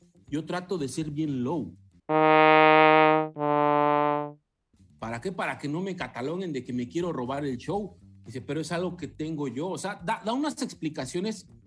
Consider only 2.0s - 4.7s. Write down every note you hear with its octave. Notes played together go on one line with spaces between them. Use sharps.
D#3
D3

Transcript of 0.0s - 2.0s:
yo trato de ser bien low.